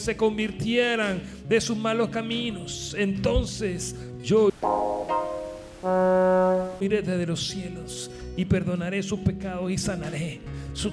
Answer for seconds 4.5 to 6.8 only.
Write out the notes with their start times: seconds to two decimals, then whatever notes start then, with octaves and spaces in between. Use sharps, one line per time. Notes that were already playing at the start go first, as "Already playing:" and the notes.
4.63 F2 G#2
5.09 D#4 F4 C5
5.85 F#3